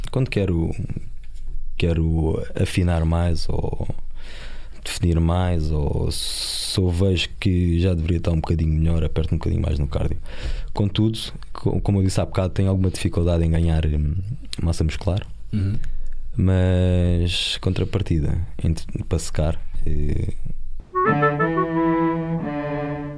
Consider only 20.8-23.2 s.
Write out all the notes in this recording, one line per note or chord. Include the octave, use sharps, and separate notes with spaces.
F#4
D3 A4
A4
E3 A4
F#4
E4
D3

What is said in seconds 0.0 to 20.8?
quando quero, quero afinar mais ou definir mais, ou se eu vejo que já deveria estar um bocadinho melhor, aperto um bocadinho mais no cardio. Contudo, co- como eu disse há bocado, tenho alguma dificuldade em ganhar hum, massa muscular, Uhum. Mas contrapartida, entre- para secar, eh,